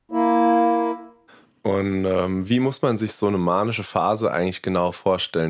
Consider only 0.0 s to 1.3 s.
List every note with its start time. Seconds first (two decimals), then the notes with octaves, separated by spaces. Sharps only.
0.12 A#3 E4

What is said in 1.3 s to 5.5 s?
Und ähm, wie muss man sich so eine manische Phase eigentlich genau vorstellen?